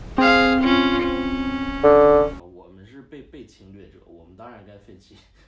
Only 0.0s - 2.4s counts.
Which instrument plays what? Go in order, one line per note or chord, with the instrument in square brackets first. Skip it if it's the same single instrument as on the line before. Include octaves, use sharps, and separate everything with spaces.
[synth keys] C4 [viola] G#4 F5
[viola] C#4 F4
C#4
[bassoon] D3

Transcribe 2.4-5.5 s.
我们是被被侵略者，我们当然该废弃